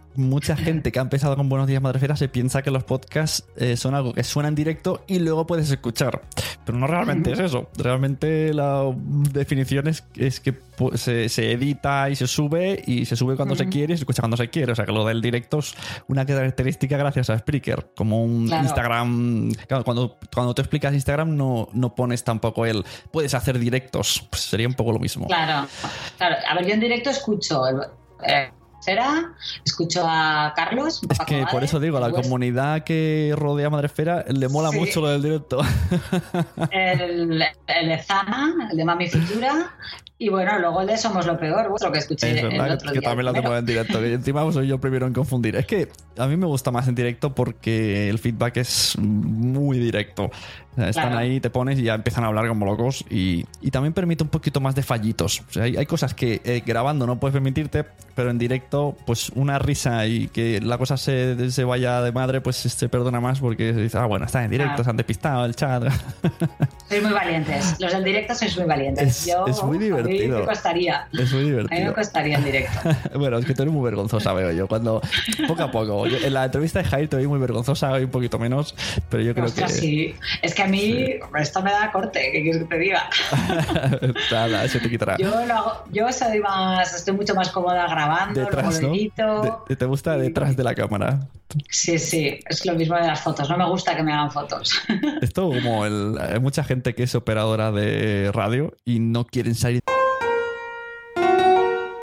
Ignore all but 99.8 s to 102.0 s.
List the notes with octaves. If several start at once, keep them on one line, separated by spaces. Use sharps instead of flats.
C5
A#4
F4
F#4
F#4
A#4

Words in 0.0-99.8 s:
Mucha gente que ha empezado con Buenos Días Madresfera se piensa que los podcasts eh, son algo que suena en directo y luego puedes escuchar. pero no realmente es eso. Realmente la definición es, es que se, se edita y se sube y se sube cuando se quiere y se escucha cuando se quiere. O sea que lo del directo es una característica gracias a Spreaker. Como un Claro. Instagram. Claro, cuando, cuando tú explicas Instagram no, no pones tampoco el puedes hacer directos. Pues sería un poco lo mismo. Claro, claro. A ver, yo en directo escucho el, eh, Cera, escucho a Carlos. Es que por Madre, eso digo, la pues, comunidad que rodea Madresfera le mola Sí. mucho lo del directo. El, el de Zana, el de Mami Futura. Y bueno, luego el de Somos lo Peor, vuestro que escuché Es el verdad otro que día. también lo hacemos en directo. Que encima soy yo primero en confundir. Es que a mí me gusta más en directo porque el feedback es muy directo. O sea, están Claro. ahí, te pones y ya empiezan a hablar como locos. Y, y también permite un poquito más de fallitos. O sea, hay, hay cosas que eh, grabando no puedes permitirte, pero en directo, pues una risa y que la cosa se, se vaya de madre, pues se perdona más porque se dice, ah, bueno, está en directo, Claro. se han despistado el chat. Sois muy valientes. Los del directo sois muy valientes. Es- Yo, es muy A mí divertido. me costaría. es muy A mí me divertido. costaría en directo. Bueno, es que tú eres muy vergonzosa, veo yo. Cuando poco a poco. Yo- en la entrevista de Jair te vi muy vergonzosa, hoy un poquito menos, pero yo creo Ostras, que. sí. Es que a mí esto me da corte, ¿qué quieres que te diga? Nada, eso te quitará. Yo lo hago, yo soy más, estoy mucho más cómoda grabando, Detrás, ¿no? De- te gusta detrás de la cámara. Sí, sí, es lo mismo de las fotos. No me gusta que me hagan fotos. Esto como el, hay mucha gente que es operadora de radio y no quieren salir